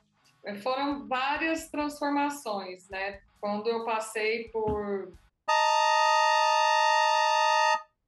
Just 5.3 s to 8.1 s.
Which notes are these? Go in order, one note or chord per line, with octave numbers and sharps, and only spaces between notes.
D#5 A5 A#5